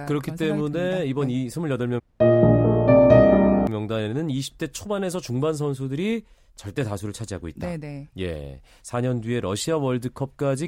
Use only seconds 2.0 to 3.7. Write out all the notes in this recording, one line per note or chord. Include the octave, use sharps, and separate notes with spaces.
A#2 D#5
A#1
A3
C3 D5
C2 D#5
G3 D#5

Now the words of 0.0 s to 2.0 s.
그렇기 때문에 이번 네. 이 28명